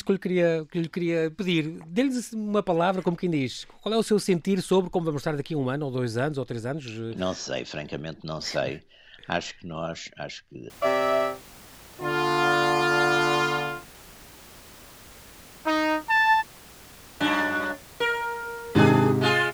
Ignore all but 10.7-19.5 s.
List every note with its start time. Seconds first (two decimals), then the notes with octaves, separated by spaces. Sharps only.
10.83 C3 D5 E5
12.01 D3 B3 D4 F4
15.66 D#4
16.09 A5
17.20 G2 F#3 D4
18.00 A#4
18.75 G#2 C3 D#3 D4 G#4
19.21 G#3 F4 G#4